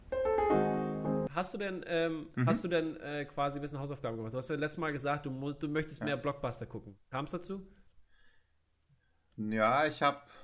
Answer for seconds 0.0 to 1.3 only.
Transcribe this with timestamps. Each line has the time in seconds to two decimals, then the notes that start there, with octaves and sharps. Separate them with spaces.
0.12 C5
0.25 A4
0.38 G#4
0.50 D#3 G#3 C4 D#4 F#4
1.04 D#3 G#3 C4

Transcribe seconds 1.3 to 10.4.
Hast du denn, ähm, mhm. hast du denn äh, quasi ein bisschen Hausaufgaben gemacht? Du hast ja letztes Mal gesagt, du, musst, du möchtest ja. mehr Blockbuster gucken. Kam es dazu? Ja, ich habe